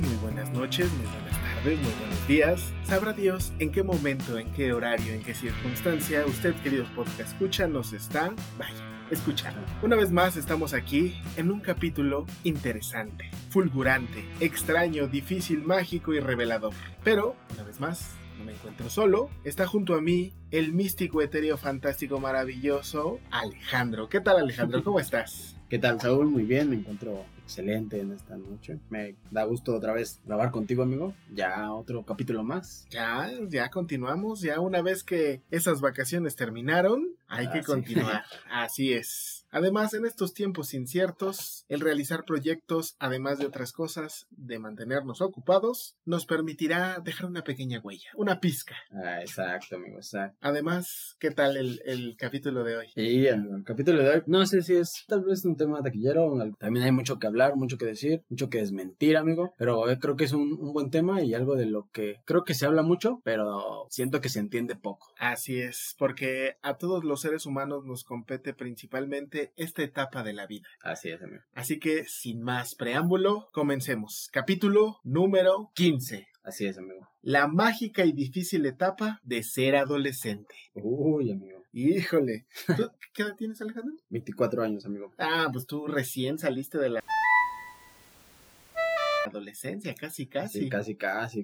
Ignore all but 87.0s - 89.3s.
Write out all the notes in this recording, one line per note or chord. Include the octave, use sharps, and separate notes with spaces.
A5
B5
E5
D5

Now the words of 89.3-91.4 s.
adolescencia, casi, casi. Sí, casi, casi,